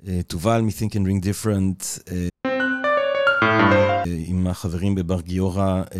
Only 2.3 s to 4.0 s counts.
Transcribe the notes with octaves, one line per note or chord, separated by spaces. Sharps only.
C4
F#6
D5
C#5
C#5
F6
A2
G2
C5
F5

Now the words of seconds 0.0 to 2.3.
תובל מ-Think and Ring Different